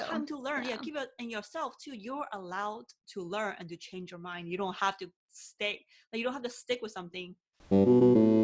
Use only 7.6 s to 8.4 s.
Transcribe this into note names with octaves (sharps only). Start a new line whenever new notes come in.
G2
B2
B2
A2